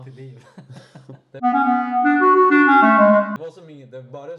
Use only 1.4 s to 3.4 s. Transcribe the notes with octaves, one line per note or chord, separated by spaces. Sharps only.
B3
C#4
B3
D4
F#4
F#4
D4
C#4
A3
G#3
G#3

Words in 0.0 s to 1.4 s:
det till liv. Det